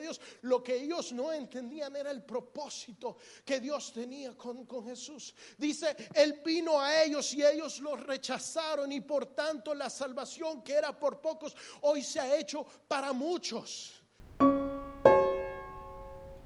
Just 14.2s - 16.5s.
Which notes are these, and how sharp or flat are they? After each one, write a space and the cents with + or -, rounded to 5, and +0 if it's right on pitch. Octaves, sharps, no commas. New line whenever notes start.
C#4 -5 C#6 +35
F#4 +45 C#5 -35 A5 -40